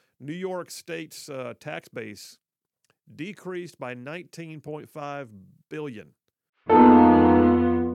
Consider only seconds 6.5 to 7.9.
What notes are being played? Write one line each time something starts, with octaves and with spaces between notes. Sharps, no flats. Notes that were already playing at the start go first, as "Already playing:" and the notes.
F2 G#3 A#3 B3 D#4 F4 A4